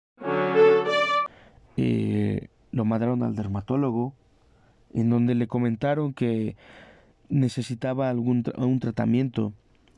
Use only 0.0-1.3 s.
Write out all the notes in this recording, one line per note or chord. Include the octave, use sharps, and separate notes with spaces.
D3 F#3 C#4
A4
D5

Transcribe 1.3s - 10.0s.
Eh, lo mandaron al dermatólogo, en donde le comentaron que necesitaba algún un tratamiento